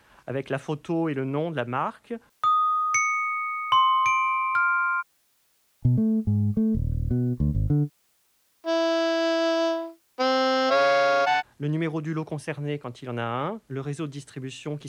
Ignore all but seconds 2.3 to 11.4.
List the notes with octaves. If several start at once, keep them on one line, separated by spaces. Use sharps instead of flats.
D#6
C#7
C6
D7
F6
B2
A3
G#2
A3
D#1
B2
D2
G#1
D3
E4
C4
C#5 F5
F#5 A5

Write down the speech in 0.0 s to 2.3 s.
avec la photo et le nom de la marque,